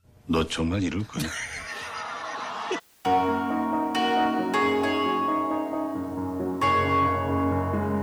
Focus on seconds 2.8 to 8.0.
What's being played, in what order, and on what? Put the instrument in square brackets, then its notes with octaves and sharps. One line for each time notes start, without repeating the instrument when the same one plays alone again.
[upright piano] F#2 [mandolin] F#4 A#4
[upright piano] A#3
D#4
D#4
[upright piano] A#3 [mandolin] F#4 A#4
[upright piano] D#4
F#3
[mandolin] G#4 C#5
[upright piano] F#2
[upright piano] D#4 [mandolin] G#4 C#5
[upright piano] F#3
D#4
D#4
D#4
F#2
F#2
F#3
[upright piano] F#1 [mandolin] G#4 C#5
[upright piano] C#3
C#3
F#1
F#2
G#3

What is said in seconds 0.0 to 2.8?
너 정말 이럴 거냐?